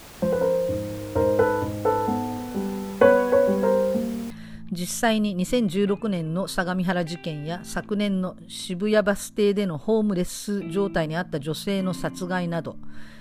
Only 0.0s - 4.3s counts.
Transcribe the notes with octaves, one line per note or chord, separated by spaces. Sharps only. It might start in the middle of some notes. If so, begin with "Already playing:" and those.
F3 C5
B4
A#4 C5
G#2
G#2 A#4 C5
A4 B4
G#2
A4 B4
B3
G3
B3 B4 C#5
B4 C#5
G3
A#4 C5
A#3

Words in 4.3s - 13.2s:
実際に2016年の相模原事件や昨年の渋谷バス停でのホームレス状態にあった女性の殺害など